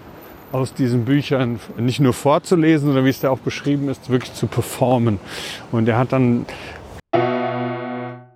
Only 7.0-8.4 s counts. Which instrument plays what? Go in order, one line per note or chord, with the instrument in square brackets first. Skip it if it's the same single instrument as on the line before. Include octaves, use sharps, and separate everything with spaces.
[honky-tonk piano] B2 B3 F4 F#4 E5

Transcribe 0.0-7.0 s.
aus diesen Büchern nicht nur vorzulesen, sondern wie es da auch beschrieben ist, wirklich zu performen. Und er hat dann